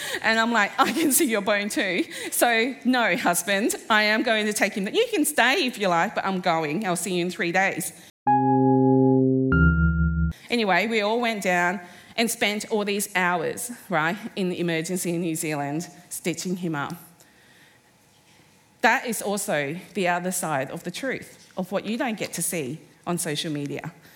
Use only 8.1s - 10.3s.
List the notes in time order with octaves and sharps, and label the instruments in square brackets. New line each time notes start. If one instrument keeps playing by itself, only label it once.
[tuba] C3 [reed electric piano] G#5
[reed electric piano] D2 E3 F6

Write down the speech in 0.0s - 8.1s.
And I'm like, I can see your bone too. So, no, husband, I am going to take him. You can stay if you like, but I'm going. I'll see you in three days.